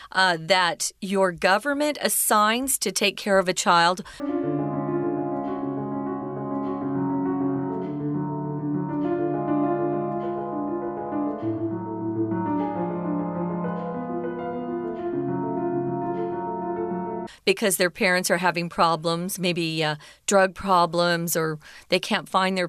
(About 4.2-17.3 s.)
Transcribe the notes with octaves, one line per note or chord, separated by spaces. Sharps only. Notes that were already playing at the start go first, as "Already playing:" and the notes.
Already playing: C#4 D4
F4
D3
G#3
C#4
F4
D3
G#3
C#4
F#4
C#3
G#3
C#4
F#4
C#3
G#3
C#4
F#4
C#3
F#3
C#4
F#4
C#3
F#3
A3
D3
D3
F#3
A3
D3
D3
F#3
D4
F4
D3
G#3
D4
F4
D3
G#3
F4
B4
G#3
D4
F4
B4
G#3
D4
A3
A2
A2
F#3
A3
A2
A2
F#3
D4
G#4
F3
G#3
D4
G#4
F3
G#3
B4
F5
B3
F4
B4
F5
B3
F4
A3
F4
C#3
F#3
A3
F4
C#3
F#3
F4
A4
F#3
A3
F4
A4
F#3
A3